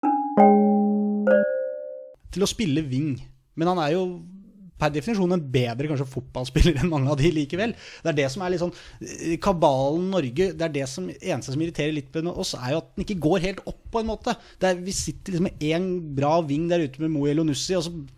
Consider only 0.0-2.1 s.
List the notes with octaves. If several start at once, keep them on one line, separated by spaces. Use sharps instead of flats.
C#4 D4
G#3 C#5 G5
C5 D5